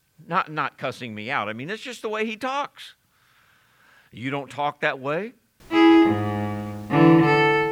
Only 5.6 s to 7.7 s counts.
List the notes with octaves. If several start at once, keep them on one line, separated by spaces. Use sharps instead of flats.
E4 G#4
G#2
D3 E3
A4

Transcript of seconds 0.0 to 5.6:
Not not cussing me out. I mean, it's just the way he talks. You don't talk that way.